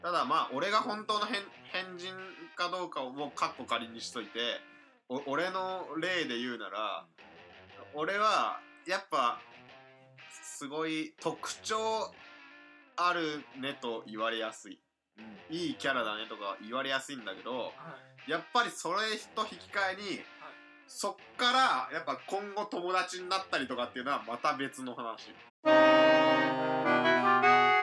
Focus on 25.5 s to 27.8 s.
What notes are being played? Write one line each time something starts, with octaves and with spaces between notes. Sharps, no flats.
C3 C#4 D#4
D#3
C3
D#3
B2 D4 E4
E4 F#4
B2
F4 G4
B2 F#4 G#4